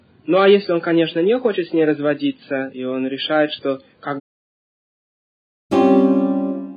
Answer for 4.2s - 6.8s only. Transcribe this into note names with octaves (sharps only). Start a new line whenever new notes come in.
G3 C4 C#4 E4 F4 G4